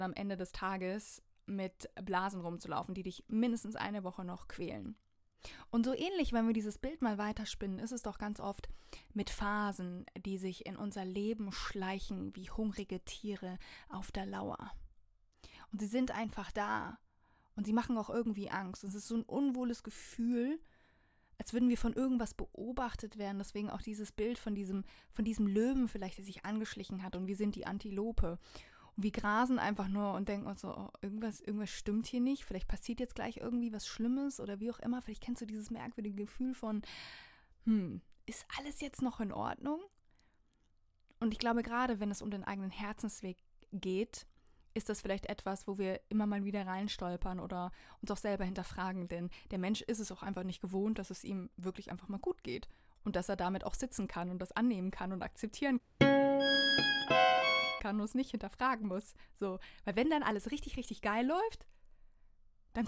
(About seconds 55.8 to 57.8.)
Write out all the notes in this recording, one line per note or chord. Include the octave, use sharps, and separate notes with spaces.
C#4 C#5 C#6
G#6
G#5
C5 E5 F#5
C#6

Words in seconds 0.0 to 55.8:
am Ende des Tages mit Blasen rumzulaufen, die dich mindestens eine Woche noch quälen. Und so ähnlich, wenn wir dieses Bild mal weiterspinnen, ist es doch ganz oft mit Phasen, die sich in unser Leben schleichen wie hungrige Tiere auf der Lauer. Und sie sind einfach da. Und sie machen auch irgendwie Angst. Es ist so ein unwohles Gefühl, als würden wir von irgendwas beobachtet werden. Deswegen auch dieses Bild von diesem, von diesem Löwen vielleicht, der sich angeschlichen hat und wir sind die Antilope. Und wir grasen einfach nur und denken uns so, oh, irgendwas, irgendwas stimmt hier nicht. Vielleicht passiert jetzt gleich irgendwie was Schlimmes oder wie auch immer. Vielleicht kennst du dieses merkwürdige Gefühl von, hm, ist alles jetzt noch in Ordnung? Und ich glaube, gerade wenn es um den eigenen Herzensweg geht, ist das vielleicht etwas, wo wir immer mal wieder reinstolpern oder uns auch selber hinterfragen, denn der Mensch ist es auch einfach nicht gewohnt, dass es ihm wirklich einfach mal gut geht und dass er damit auch sitzen kann und das annehmen kann und akzeptieren